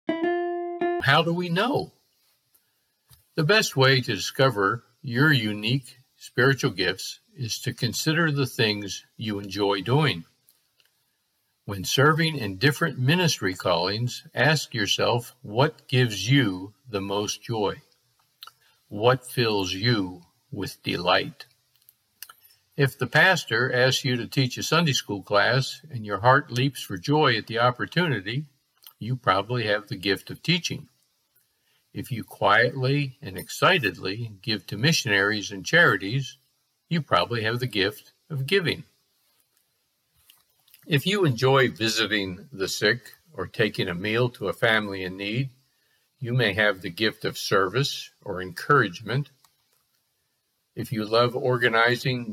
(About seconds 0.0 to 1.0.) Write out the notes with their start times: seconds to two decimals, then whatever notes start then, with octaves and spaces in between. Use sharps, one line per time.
0.09 E4
0.23 F4
0.81 F4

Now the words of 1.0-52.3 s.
how do we know? The best way to discover your unique spiritual gifts is to consider the things you enjoy doing. When serving in different ministry callings, ask yourself what gives you the most joy? What fills you with delight? If the pastor asks you to teach a Sunday school class and your heart leaps for joy at the opportunity, you probably have the gift of teaching. If you quietly and excitedly give to missionaries and charities, you probably have the gift of giving. If you enjoy visiting the sick or taking a meal to a family in need, you may have the gift of service or encouragement if you love organizing